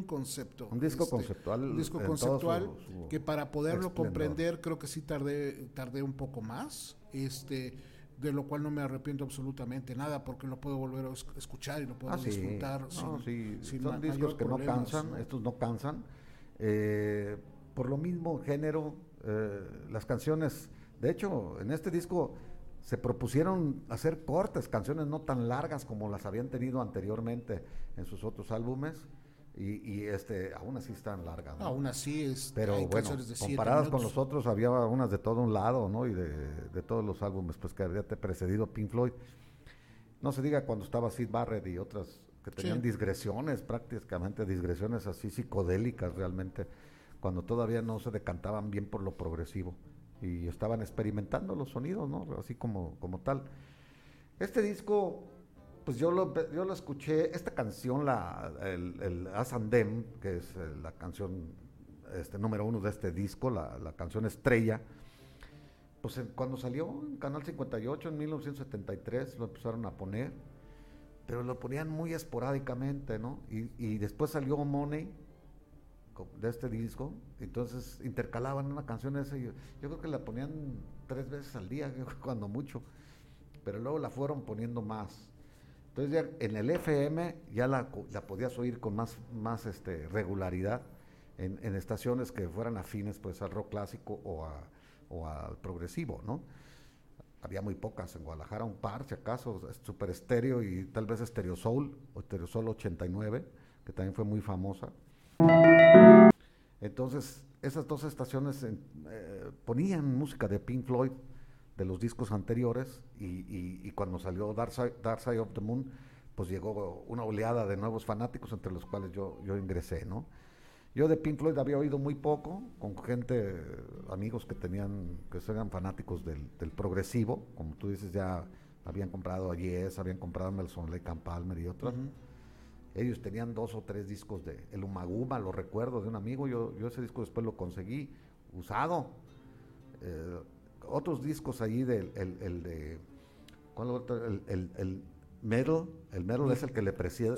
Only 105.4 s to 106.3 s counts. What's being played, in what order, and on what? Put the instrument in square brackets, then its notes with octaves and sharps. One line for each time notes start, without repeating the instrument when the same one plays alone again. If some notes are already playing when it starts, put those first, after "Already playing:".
Already playing: [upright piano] E3
[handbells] E5
E4
E5
[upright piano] F#3 [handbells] A3
[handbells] G4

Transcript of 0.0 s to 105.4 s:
concepto. Un disco este, conceptual. Un disco conceptual que para poderlo comprender creo que sí tardé, tardé un poco más, este, de lo cual no me arrepiento absolutamente nada porque lo puedo volver a escuchar y lo puedo ah, disfrutar. Sí. Son discos que no cansan, estos no cansan. Eh, por lo mismo género, eh, las canciones, de hecho, en este disco se propusieron hacer cortes, canciones no tan largas como las habían tenido anteriormente en sus otros álbumes. Y, este aún así están largas. Aún así es. Pero bueno, comparadas con los otros había unas de todo un lado, ¿no? Y de, todos los álbumes pues que había precedido Pink Floyd. No se diga cuando estaba Sid Barrett y otras que tenían digresiones, prácticamente digresiones así psicodélicas realmente, cuando todavía no se decantaban bien por lo progresivo y estaban experimentando los sonidos, ¿no? Así como, como tal. Este disco, pues yo lo, yo lo escuché, esta canción, la, el, el Asandem, que es eh, la canción este, número uno de este disco, la, la canción estrella, pues cuando salió en Canal 58 en 1973 lo empezaron a poner, pero lo ponían muy esporádicamente, ¿no? Y, y después salió Money de este disco, entonces intercalaban una canción esa, yo, yo creo que la ponían tres veces al día, cuando mucho, pero luego la fueron poniendo más. Entonces ya en el FM ya la, la podías oír con más, más este, regularidad en, estaciones que fueran afines pues al rock clásico o, a, al progresivo, ¿no? Había muy pocas en Guadalajara, un par si acaso, Super Estéreo y tal vez Stereo Soul o Stereo Soul 89, que también fue muy famosa.